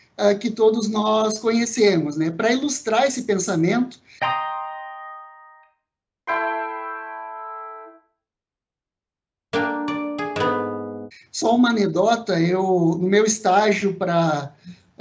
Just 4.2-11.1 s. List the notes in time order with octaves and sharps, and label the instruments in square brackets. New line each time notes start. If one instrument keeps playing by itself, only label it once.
[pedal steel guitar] D#5 G5 A#5 C6 D#6
[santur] A3 E4 G5 C6
[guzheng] A#3 D4 G5
D5
G#4
G#2 B3